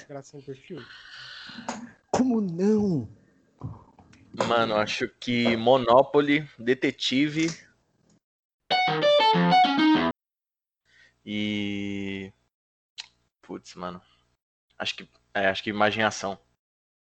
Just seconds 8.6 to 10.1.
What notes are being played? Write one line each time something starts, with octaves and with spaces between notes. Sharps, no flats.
F#5
D#3
D5
A4
F2
F#5
C#4
D#4
E2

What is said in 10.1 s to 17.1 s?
e. Putz, mano. Acho que. É, acho que imaginação.